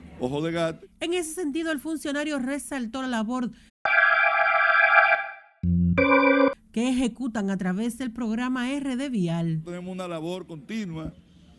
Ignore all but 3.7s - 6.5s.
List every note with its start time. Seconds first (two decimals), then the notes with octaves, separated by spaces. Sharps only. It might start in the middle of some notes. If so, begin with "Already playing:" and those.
3.85 E5 F5 G5 G#5 D6
5.63 F2
5.98 C#4 B4 C5 D6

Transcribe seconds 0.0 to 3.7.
ojo de gato. En ese sentido, el funcionario resaltó la labor